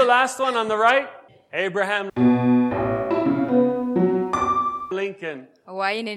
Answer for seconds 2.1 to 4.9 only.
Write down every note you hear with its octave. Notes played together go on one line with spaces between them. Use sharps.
B2
A1
E4
C#3
B3
F#3
D6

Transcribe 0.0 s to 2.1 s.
last one on the right? Abraham